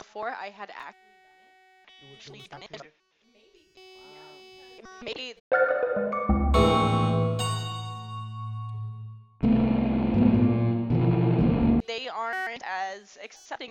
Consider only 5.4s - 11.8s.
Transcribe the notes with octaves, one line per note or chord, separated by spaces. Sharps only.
C5 D5 F#5 F6 F#6 A6
D5 D#6
B4
G#3
D6 C#7
C#2 C4
A#1 A2 E3 C4 C#6
F#5 A#5
C2 A3 B3
G#2 F#3 B3
A#2
B2 E3 F3
D#1 C#2 A#3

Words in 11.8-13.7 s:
they aren't as accepting,